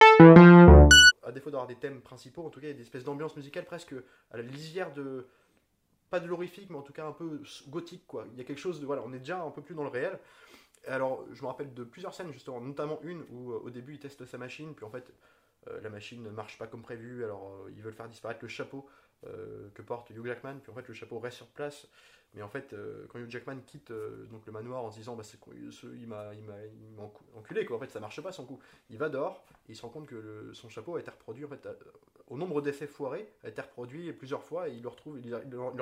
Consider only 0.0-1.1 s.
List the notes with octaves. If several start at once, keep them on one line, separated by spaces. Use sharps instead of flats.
A4
E3
F3
D2
F#6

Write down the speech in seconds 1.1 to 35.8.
À défaut d'avoir des thèmes principaux, en tout cas, il y a des espèces d'ambiance musicale presque à la lisière de pas de l'horrifique, mais en tout cas un peu gothique, quoi. Il y a quelque chose de. Voilà, on est déjà un peu plus dans le réel. Alors, je me rappelle de plusieurs scènes, justement, notamment une où euh, au début il teste sa machine, puis en fait euh, la machine ne marche pas comme prévu, alors euh, ils veulent faire disparaître le chapeau que porte Hugh Jackman, puis en fait le chapeau reste sur place, mais en fait quand Hugh Jackman quitte donc le manoir en se disant bah, c'est, ce- il m'a, enculé, quoi, en fait ça marche pas son coup, il va dehors, et il se rend compte que son chapeau a été reproduit, en fait, au nombre d'essais foirés, a été reproduit plusieurs fois, et il le retrouve, il, le